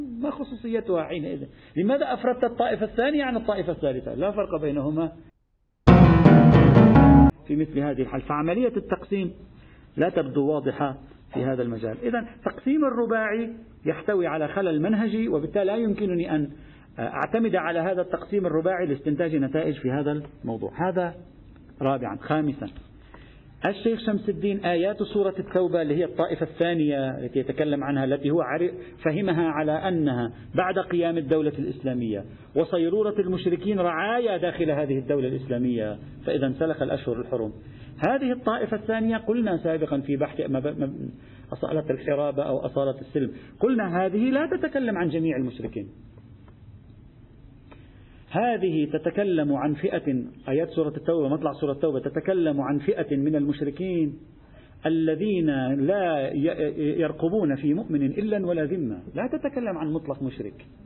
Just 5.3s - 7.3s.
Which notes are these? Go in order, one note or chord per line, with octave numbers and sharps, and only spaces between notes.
C#2 A#2 F3 F#3
E3
D#3 G3 A#3 B3
C2 A#2 C#3 E3
A#2 G3 A3
C#2 D#3 B3 C#4